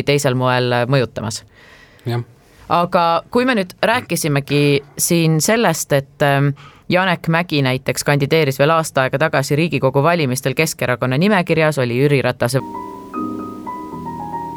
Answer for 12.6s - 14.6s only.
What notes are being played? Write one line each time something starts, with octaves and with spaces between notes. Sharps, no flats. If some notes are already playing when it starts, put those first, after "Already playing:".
Already playing: G#2 G3 B3 D#4 A#5
B5
B5
G#2 G3 B3 D#4 D#6
D#6
B5
E2 B2 G3 B5
A#5
G#5
A#5